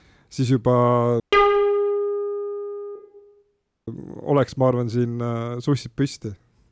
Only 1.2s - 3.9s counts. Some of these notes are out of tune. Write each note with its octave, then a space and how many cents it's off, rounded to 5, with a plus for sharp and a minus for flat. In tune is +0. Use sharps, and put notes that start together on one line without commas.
G#4 -30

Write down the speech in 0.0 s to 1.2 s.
siis juba